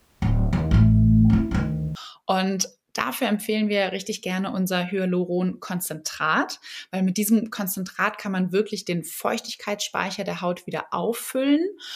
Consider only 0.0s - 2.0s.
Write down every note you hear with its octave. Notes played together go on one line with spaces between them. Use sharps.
D1
D#2
A1 A3
C4 E4
D2 D#3